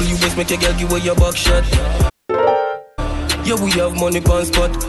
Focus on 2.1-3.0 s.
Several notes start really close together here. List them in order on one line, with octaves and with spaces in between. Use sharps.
A4 C5 A#4 D5 G5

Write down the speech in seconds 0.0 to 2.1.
So you best make your girl give away your back shot.